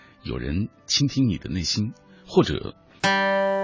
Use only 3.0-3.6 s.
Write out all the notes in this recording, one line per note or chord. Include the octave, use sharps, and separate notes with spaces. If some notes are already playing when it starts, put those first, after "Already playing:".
G3